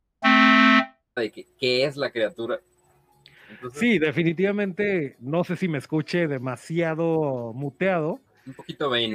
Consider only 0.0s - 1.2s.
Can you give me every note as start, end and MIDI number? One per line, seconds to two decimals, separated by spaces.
0.23 0.79 57
0.23 0.79 60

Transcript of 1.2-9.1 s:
de que, qué es la criatura. sí, definitivamente, no sé si me escuche demasiado muteado. Un poquito vain.